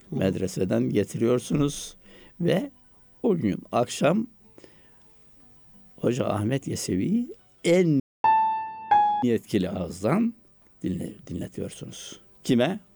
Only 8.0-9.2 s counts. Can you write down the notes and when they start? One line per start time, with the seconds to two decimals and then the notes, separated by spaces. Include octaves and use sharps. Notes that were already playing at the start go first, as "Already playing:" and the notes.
8.24 A5
8.91 G#5